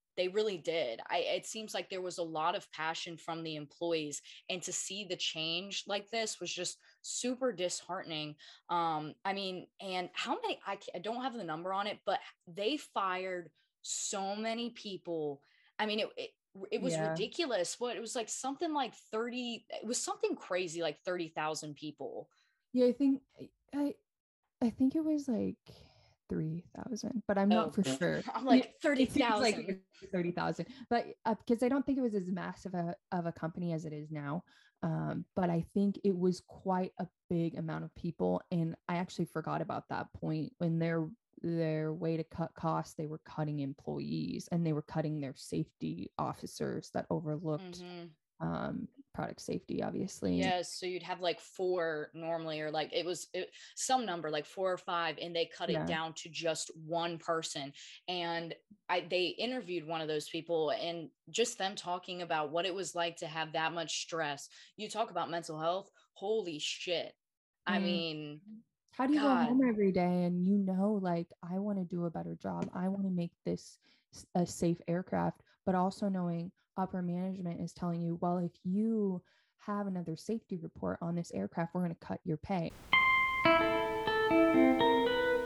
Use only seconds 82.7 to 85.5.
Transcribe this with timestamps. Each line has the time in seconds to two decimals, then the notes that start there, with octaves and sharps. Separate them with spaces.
82.93 C6
83.45 E4
83.61 A4
84.07 A4
84.31 E4
84.54 C4
84.81 A#4
85.06 B4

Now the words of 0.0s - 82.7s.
They really did. I it seems like there was a lot of passion from the employees and to see the change like this was just super disheartening. Um i mean and how many i, I don't have the number on it but they fired so many people. I mean it, it it was yeah. ridiculous. What it was like something like 30, it was something crazy, like 30,000 people. Yeah, I think I I think it was like three thousand, but I'm not oh, for sure. I'm like thirty thousand. Like thirty thousand, but because uh, I don't think it was as massive a, of a company as it is now. Um, but I think it was quite a big amount of people, and I actually forgot about that point when their their way to cut costs, they were cutting employees and they were cutting their safety officers that overlooked mm-hmm. um product safety obviously. Yes so you'd have like four normally or like it was it, some number like four or five and they cut yeah. it down to just one person. And i they interviewed one of those people and just them talking about what it was like to have that much stress. You talk about mental health holy shit. Mm. i mean how do you God. go home every day and you know like i want to do a better job i want to make this a safe aircraft but also knowing upper management is telling you, well, if you have another safety report on this aircraft, we're going to cut your pay.